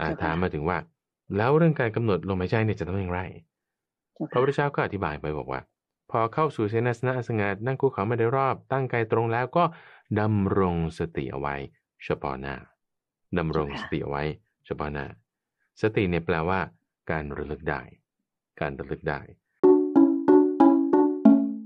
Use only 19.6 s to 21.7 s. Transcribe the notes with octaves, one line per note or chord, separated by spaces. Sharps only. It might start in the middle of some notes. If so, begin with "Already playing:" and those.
D4 F#4
C#4 E4
D4 F#4
C#4 E4
D4 F#4
A3 C#4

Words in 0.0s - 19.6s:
ถามมาถึงว่าแล้วเรื่องการกำหนดลมหายใจเนี่ยจะต้องอย่างไรพระพุทธเจ้าก็อธิบายไปบอกว่าพอเข้าสู่เสนาสนะสงัดนั่งคุกเขามาได้รอบ ตั้งกายตรงแล้วก็ดำรงสติเอาไว้เฉพาะหน้าดำรงสติเอาไว้เฉพาะหน้าสติเนี่ยแปลว่าการระลึกได้การระลึกได้